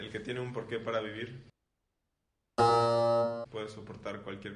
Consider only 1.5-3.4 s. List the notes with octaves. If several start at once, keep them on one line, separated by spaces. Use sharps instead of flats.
A#2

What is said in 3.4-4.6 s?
puede soportar cualquier